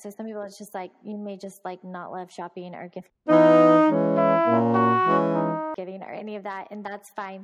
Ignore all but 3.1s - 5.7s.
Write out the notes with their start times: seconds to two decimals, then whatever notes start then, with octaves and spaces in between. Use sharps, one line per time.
3.28 E3 B3 D#4
3.87 E3 G#3 C#4
4.17 E4
4.46 A#2 A#3 C#4
4.75 F#4
5.04 E3 G#3 C#4
5.34 D#4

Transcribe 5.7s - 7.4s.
giving or any of that and that's fine.